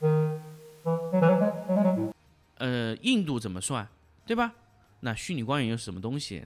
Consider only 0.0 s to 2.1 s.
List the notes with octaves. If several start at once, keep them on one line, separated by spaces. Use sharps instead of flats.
D#3
E3
F#3
E3
F#3
G#3
F#3
G#3
F#3
A2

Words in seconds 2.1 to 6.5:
呃，硬度怎么算，对吧？那虚拟光源又是什么东西？